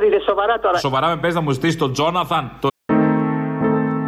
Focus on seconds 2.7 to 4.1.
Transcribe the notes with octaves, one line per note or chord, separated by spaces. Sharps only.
D#3 A3 C4 D#4 A4
D#3 A3 C4 D#4 A4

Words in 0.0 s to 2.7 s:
δείτε σοβαρά τώρα. Σοβαρά με πες να μου ζητήσεις τον Τζόναθαν Το